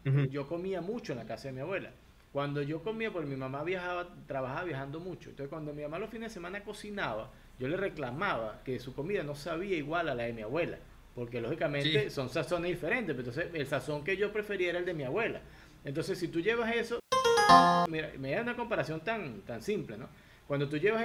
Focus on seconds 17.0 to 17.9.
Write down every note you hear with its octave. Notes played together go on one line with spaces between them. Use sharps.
C5
A#4
G#4
F3 C4 F4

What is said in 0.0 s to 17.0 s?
yo comía mucho en la casa de mi abuela. Cuando yo comía, porque mi mamá viajaba, trabajaba viajando mucho. Entonces, cuando mi mamá los fines de semana cocinaba, yo le reclamaba que su comida no sabía igual a la de mi abuela. Porque lógicamente son sazones diferentes. Pero entonces, el sazón que yo prefería era el de mi abuela. Entonces, si tú llevas eso,